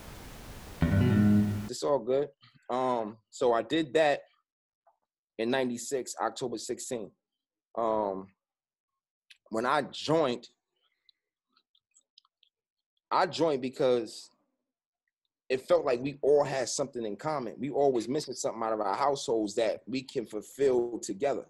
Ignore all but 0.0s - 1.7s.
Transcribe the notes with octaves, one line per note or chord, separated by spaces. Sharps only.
E2
G2
B2
G#2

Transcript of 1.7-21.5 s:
It's all good. Um, so I did that in 96, October 16. Um, when I joined, I joined because it felt like we all had something in common. We all was missing something out of our households that we can fulfill together.